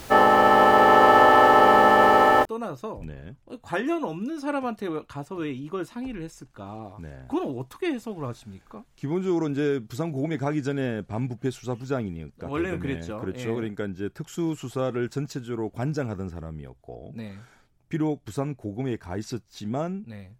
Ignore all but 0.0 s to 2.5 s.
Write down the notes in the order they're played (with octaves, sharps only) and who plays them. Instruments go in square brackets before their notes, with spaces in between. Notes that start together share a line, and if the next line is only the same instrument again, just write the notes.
[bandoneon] G#2 B2 G#3 C4 A4 D5